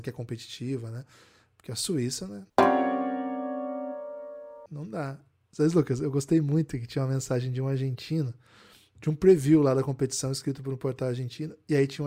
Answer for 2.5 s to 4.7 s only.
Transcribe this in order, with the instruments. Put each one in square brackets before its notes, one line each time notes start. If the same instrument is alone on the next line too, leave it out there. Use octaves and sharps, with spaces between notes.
[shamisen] G3 F4 [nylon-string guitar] C4 C#4 [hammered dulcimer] A#4 C#5 D5 [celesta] F#5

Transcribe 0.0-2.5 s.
que é competitiva, né? Porque a Suíça, né?